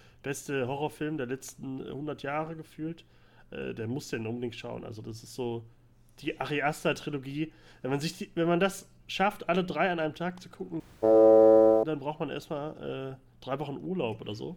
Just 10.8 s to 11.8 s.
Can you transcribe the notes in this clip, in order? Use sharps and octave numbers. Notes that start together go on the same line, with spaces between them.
A2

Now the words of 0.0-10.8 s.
beste Horrorfilm der letzten 100 Jahre gefühlt, äh, der muss den unbedingt schauen. Also das ist so die Ari Aster Trilogie. Wenn man sich die, wenn man das schafft, alle drei an einem Tag zu gucken,